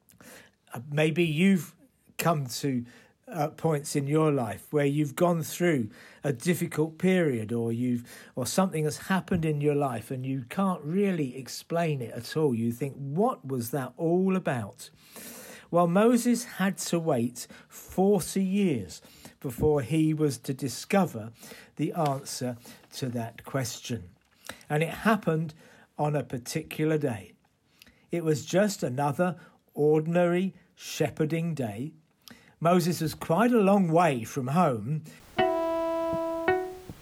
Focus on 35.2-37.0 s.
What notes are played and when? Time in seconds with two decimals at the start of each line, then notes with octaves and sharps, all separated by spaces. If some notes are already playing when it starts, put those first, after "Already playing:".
35.39 E4 F#4 E5 F#5
36.48 F#4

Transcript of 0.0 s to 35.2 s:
Uh, maybe you've come to uh, points in your life where you've gone through a difficult period or you've or something has happened in your life and you can't really explain it at all. You think what was that all about? Well moses had to wait 40 years before he was to discover the answer to that question. And it happened on a particular day. It was just another ordinary shepherding day Moses was quite a long way from home